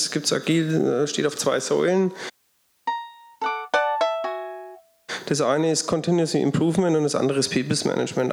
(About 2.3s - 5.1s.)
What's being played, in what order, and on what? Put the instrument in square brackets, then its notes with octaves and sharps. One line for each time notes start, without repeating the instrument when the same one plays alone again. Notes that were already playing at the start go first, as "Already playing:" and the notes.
[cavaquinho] A#5
A4 F#5 D6
[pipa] D5 F#5 [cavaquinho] A5
[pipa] E5
[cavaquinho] F#4 G#5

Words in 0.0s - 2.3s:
gibt es agil, äh, steht auf zwei Säulen.